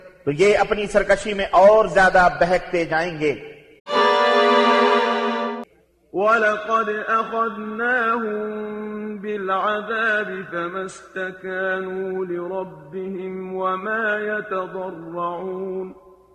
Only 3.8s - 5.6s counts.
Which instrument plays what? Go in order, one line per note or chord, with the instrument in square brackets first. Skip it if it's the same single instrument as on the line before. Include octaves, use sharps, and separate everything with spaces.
[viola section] A#3 B3 G#4 B4 D5